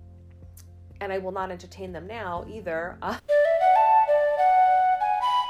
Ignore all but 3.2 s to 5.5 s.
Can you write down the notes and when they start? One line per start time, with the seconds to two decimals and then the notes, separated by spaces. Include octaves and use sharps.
3.29 D5
3.45 E5
3.60 F#5
3.76 A5
4.07 D5
4.38 F#5
5.01 G#5
5.21 B5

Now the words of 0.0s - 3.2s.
and I will not entertain them now either.